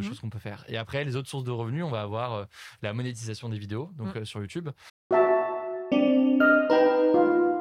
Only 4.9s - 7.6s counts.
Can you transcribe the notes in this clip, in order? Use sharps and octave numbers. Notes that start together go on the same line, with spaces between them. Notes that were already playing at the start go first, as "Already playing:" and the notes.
F#4 E5 A5
C4 D4 D5
D#5 F6
D#4 B4 G5 A#5
F4